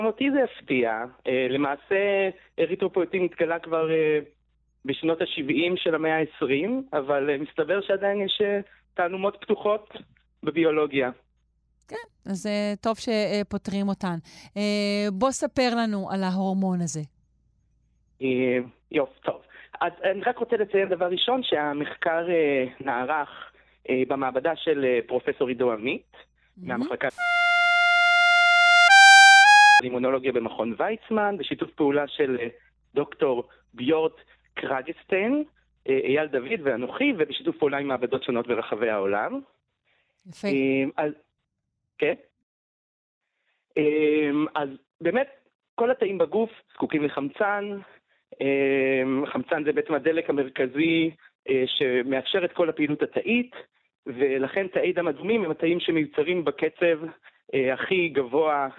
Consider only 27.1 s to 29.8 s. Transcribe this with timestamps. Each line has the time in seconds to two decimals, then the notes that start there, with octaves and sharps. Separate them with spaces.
27.20 F5
28.89 G5
29.44 G#5